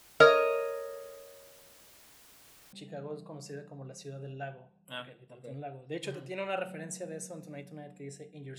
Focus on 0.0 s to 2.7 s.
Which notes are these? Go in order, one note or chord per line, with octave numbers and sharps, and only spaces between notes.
A#4 C#5 D#5